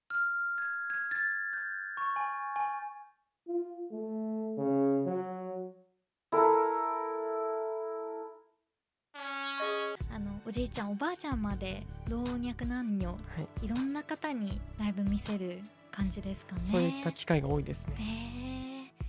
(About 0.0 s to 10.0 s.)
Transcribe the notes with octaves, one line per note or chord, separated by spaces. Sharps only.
F6
G#6
G#6
A6
G6
C#6
G#5
G#5
F4
A3
C#3
F#3
E4 A4 A#4
C#4
G#4 D#5 C#6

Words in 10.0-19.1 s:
あのおじいちゃんおばあちゃんまで老若男女はい。いろんな方にライブ見せる感じですかね。そういった機会が多いですね。へえ